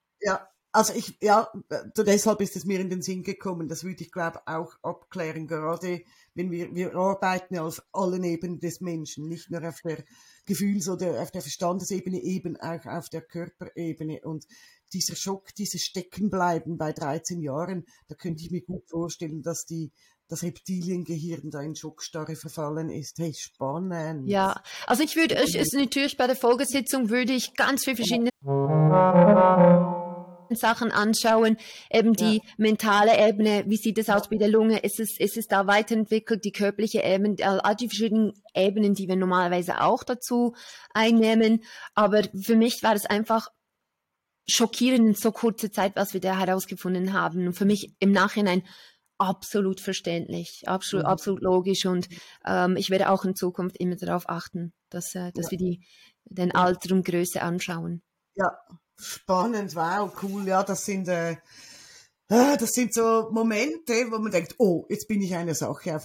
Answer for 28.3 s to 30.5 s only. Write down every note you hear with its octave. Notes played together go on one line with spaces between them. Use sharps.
C#3
D#3
F#3
F3
G#3
F#3
F3